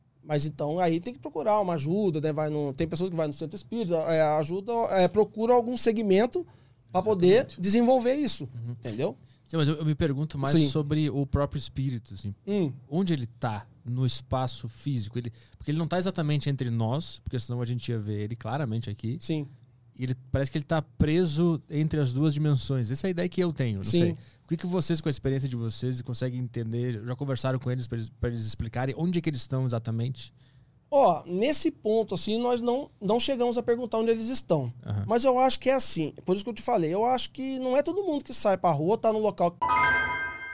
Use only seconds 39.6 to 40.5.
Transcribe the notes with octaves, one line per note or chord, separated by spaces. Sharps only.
B5
D#6
C7
G6
C7